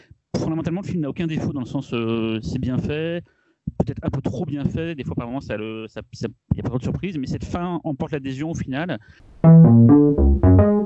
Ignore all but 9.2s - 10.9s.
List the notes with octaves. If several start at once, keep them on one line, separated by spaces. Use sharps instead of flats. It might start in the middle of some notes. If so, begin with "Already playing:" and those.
E3
A#2
D3
C#2
F#2
G#3